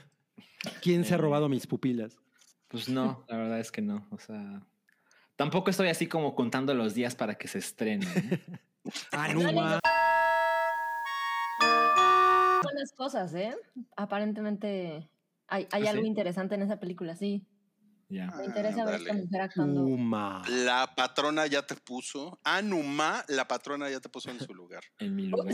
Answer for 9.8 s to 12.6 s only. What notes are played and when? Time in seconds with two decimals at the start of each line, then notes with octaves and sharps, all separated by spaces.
9.85 E5 A#5 G#6
11.06 A#5 C#6
11.61 A#3 D#4 D6 A6 D#7
11.96 F#4 A#5 D6 D#7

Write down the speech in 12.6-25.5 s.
buenas cosas, ¿eh? Aparentemente hay, hay ¿Ah, algo sí? interesante en esa película, sí. Ya. Me interesa ver esta mujer actuando. Uma. La patrona ya te puso. Anuma, la patrona ya te puso en su lugar. En mi Oh, lugar.